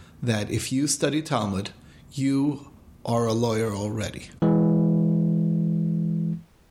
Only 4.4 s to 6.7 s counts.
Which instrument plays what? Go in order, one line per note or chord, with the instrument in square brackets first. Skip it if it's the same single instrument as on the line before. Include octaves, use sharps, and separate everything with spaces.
[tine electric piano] E3 G#3